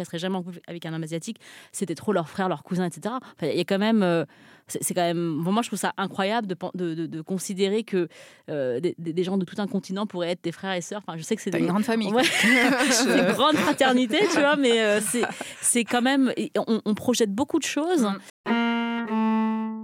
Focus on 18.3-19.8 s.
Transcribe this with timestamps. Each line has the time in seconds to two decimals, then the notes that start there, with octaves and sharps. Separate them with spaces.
18.46 A#3
19.07 A3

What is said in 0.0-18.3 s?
qu'elles seraient jamais en couple avec un homme asiatique, c'était trop leur frère, leur cousin, etc. Enfin, il y a quand même, euh, c'est quand même, pour moi je trouve ça incroyable de, pen- de, de- de considérer que euh, des, gens de tout un continent pourraient être des frères et sœurs. Enfin, je sais que c'est une grande famille. Ouais. Une grande fraternité, tu vois, mais c'est quand même, on, on projette beaucoup de choses